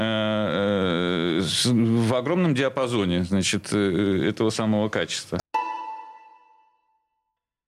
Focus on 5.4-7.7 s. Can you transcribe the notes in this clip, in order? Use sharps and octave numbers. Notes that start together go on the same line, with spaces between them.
A5 B5